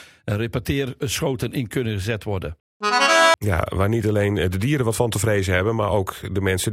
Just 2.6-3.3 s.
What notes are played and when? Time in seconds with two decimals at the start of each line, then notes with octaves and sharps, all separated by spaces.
2.83 G#3
2.91 B3
3.00 C#4
3.08 E4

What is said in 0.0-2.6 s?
repateerschoten in kunnen gezet worden.